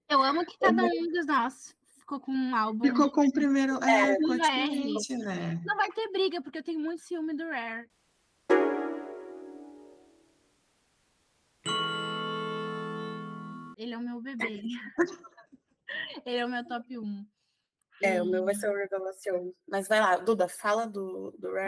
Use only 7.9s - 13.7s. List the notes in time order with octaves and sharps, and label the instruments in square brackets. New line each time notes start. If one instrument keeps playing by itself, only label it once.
[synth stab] C#4 D4 E4 F#4 G#4 A#4
[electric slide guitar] E3 G#3 B3 [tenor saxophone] A4 [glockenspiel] C#6 F6 F#7